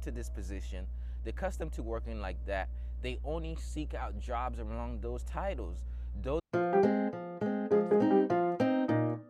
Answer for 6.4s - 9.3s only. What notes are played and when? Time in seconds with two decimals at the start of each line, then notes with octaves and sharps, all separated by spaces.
6.53 F3 F4
6.73 G3 G4
6.83 G#3 C4
7.13 F3
7.41 G#3 C4
7.71 F3 G#3 G#4
7.91 G#3 G#4
8.00 C4 D#4
8.10 G3 G4
8.30 F3 F4
8.60 C4 D#4
8.88 A#2 D#4